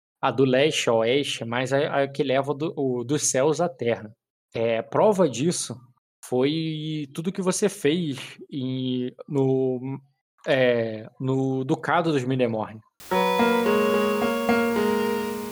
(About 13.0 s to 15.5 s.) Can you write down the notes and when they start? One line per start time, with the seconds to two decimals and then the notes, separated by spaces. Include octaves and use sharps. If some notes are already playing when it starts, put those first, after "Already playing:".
13.11 F#3 B4
13.39 A#3
13.66 G#3 C#5
13.94 G#3
14.21 A#3 C#5
14.49 A#3
14.76 G#3 A#4